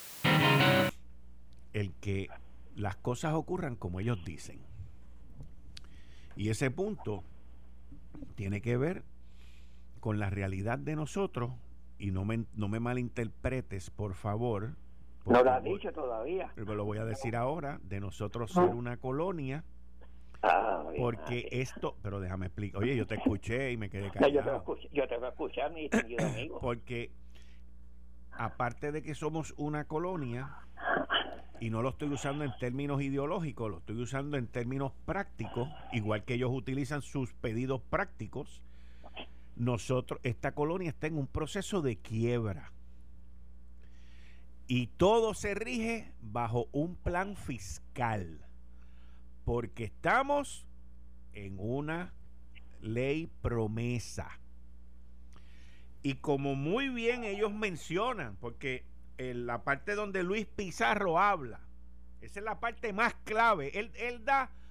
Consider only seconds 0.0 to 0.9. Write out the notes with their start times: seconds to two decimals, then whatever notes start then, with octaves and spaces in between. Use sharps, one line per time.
0.25 D#2 D#3 G3 B3 C4
0.40 C#3 D#4 F4
0.59 G2 C3 G3 E4 C#5 F#5